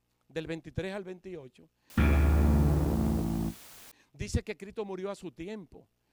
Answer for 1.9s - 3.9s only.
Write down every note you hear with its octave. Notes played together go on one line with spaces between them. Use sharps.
A1 D2 G2 C3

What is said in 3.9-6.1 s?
dice que Cristo murió a su tiempo.